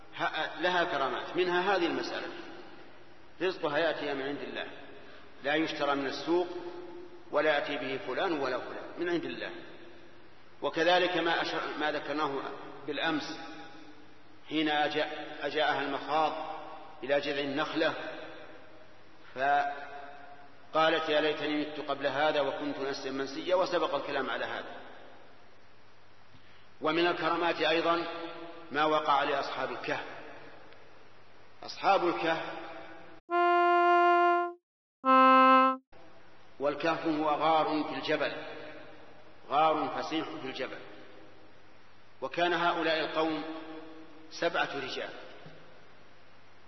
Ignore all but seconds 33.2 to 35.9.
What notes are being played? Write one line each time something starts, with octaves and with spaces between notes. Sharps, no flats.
F4
C4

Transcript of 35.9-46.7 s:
والكهف هو غار في الجبل غار فسيح في الجبل. وكان هؤلاء القوم سبعة رجال.